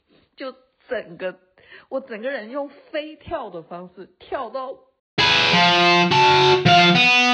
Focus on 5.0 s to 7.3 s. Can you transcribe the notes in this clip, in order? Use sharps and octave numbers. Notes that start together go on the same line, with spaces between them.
G#4 B4
F3
F#4 A5
F3 F5
B3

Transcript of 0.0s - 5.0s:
就整个我整个人用飞跳的方式跳到